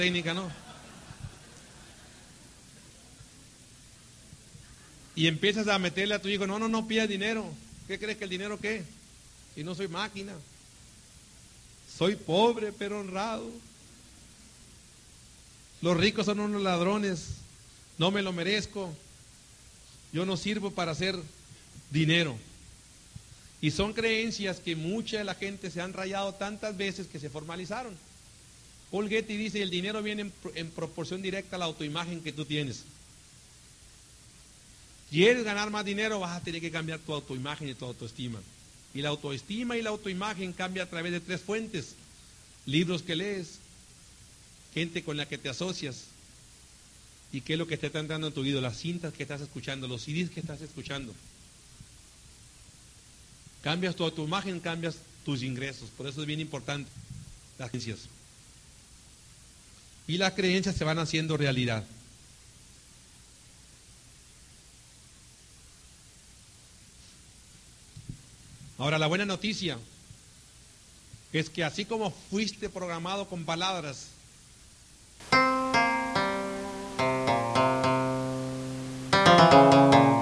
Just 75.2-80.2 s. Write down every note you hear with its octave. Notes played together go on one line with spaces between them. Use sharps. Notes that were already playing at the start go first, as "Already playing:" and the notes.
C4
A#3
G3
C3
A#2
C3
C3
G3
F3
E3
C#3
C#3
A#2